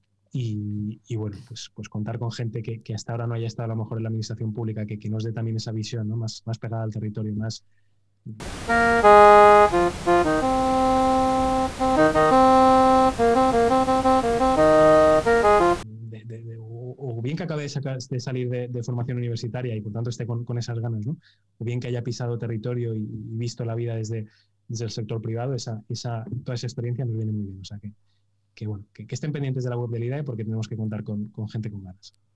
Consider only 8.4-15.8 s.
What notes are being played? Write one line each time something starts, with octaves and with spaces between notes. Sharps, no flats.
A#3 A#4
G#3 G#4
F3 F4
F3 F4
D#3 D#4
C4
C4
D#3 D#4
D#3 D#4
C4
A#3
C4
A#3
C4
C4
C4
A#3
C4
D#3 D#4
A#3 A#4
G#3 G#4
F3 F4